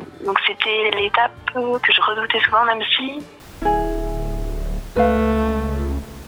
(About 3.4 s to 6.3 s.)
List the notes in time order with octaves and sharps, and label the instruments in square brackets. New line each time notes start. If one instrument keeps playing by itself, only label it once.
[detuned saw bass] D1 [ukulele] E4 G#4
[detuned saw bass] C#2 [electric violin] A3 [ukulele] B4 F5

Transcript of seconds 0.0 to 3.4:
donc c'était l'étape que je redoutais souvent, même si